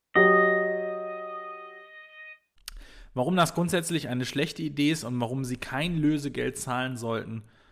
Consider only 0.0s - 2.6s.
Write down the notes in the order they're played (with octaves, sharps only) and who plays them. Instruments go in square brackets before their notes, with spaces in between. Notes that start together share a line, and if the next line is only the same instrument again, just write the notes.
[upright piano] F#3 G4 [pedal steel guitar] D#5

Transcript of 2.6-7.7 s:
Warum das grundsätzlich eine schlechte Idee ist und warum sie kein Lösegeld zahlen sollten,